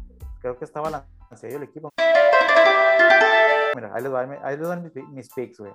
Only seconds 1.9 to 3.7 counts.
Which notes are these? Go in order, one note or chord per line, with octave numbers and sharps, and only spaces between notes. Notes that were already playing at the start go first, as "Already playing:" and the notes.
E4 E5
F4 D5
C5 E5
E4
D4
E4 E5
G4
F4
G4
A4
E5
D5